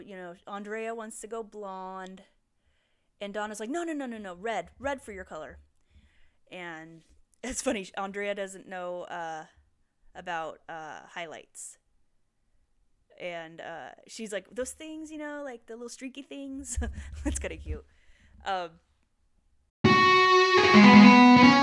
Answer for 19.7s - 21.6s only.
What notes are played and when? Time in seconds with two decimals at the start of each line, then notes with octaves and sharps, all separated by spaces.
19.86 F#4
20.57 G#4
20.63 F#4
20.74 G#3
20.83 B3
20.93 G#3
21.04 B3
21.37 B3
21.43 C#4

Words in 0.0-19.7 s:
You know, Andrea wants to go blonde, and Donna's like, no, no, no, no, no, red, red for your color. And it's funny, Andrea doesn't know uh, about uh, highlights. And uh, she's like, those things, you know, like the little streaky things. That's kind of cute. Um,